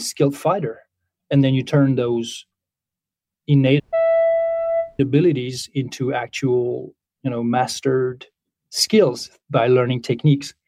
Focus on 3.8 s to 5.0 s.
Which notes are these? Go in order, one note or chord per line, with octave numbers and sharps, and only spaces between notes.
E5